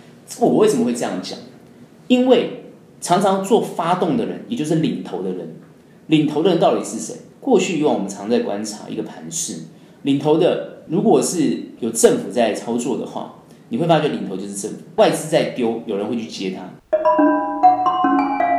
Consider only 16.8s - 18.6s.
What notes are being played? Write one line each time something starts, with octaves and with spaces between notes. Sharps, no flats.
D#5
B5
D4
F#5
C6
C#4
G#5
F5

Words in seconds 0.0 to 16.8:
我为什么会这样讲？因为常常做发动的人，也就是领头的人，领头的人到底是谁？过去以往我们常在观察一个盘势，领头的如果是有政府在操作的话。你会发觉领头就是政府，外资在丢，有人会去接它，